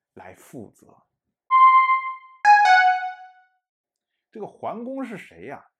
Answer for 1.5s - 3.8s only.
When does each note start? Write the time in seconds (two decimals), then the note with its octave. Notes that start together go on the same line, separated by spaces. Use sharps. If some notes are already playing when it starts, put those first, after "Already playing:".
Already playing: C6
2.45 G#5
2.65 F#5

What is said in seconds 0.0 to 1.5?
来负责。